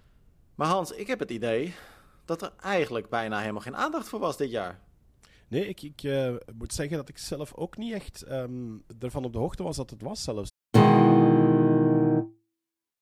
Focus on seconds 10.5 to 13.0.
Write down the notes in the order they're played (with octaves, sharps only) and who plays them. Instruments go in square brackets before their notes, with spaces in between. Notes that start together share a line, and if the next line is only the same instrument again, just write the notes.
[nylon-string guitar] B2 D#3 E3 G#3